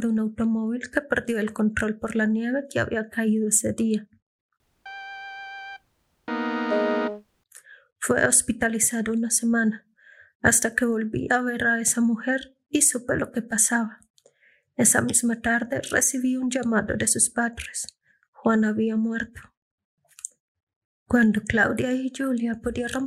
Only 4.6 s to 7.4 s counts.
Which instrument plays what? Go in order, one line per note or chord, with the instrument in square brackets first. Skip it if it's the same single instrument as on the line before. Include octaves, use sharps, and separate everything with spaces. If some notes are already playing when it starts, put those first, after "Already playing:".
[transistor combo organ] G5
A#3 B3 D#4
[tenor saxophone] G#3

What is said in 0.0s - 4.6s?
un automóvil que perdió el control por la nieve que había caído ese día.